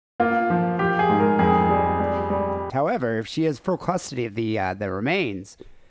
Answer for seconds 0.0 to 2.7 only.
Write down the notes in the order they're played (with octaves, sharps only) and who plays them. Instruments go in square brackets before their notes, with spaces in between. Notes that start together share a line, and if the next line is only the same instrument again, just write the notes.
[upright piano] A#3 [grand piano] F4
[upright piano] F3
[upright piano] F3 [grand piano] G4
[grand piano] G#4
[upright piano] G#2
[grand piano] A#4
[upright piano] F2 [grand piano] G#4
[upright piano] G3
G3
G3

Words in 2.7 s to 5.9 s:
However, if she has full custody of the uh, the remains,